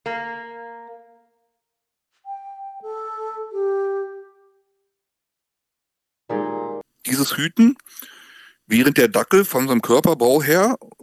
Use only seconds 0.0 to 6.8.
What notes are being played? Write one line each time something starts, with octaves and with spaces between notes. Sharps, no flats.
A#3
G5
A4
G4
A#2 D#3 G3 G#3